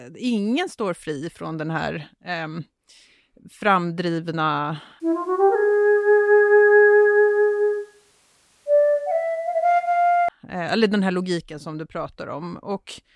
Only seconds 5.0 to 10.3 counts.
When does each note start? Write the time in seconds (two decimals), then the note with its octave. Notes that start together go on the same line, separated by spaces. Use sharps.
5.01 E4
5.14 F4
5.26 F#4
5.37 G4
5.50 A#4
5.54 G#4
8.67 D5
9.06 F#5
9.11 E5
9.45 F5
9.53 E5
9.61 F5
9.85 F5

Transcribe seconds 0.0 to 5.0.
ingen står fri från den här eh, framdrivna,